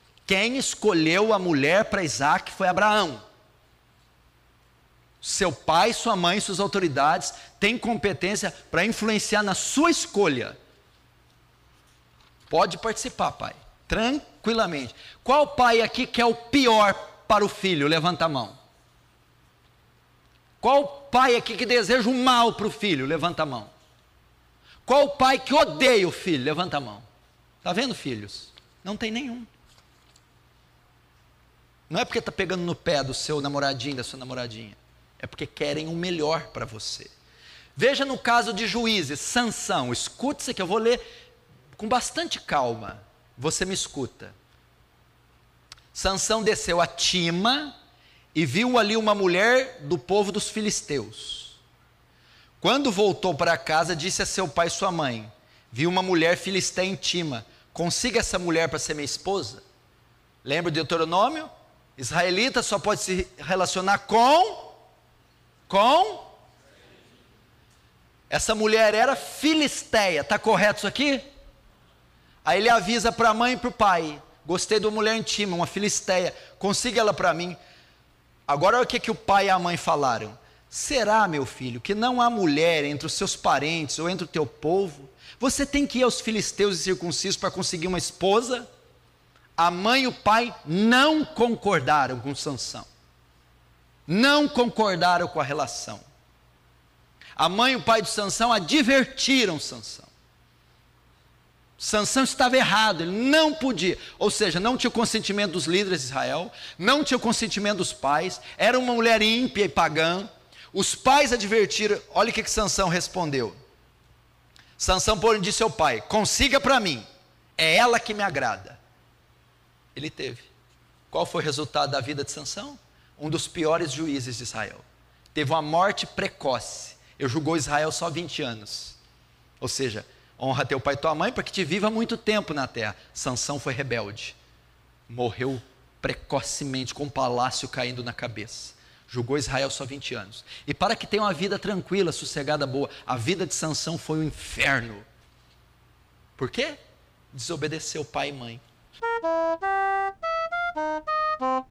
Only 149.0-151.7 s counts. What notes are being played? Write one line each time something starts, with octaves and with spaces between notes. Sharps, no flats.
A#4
E4
G4
E5
F5
D#4
D#5
C4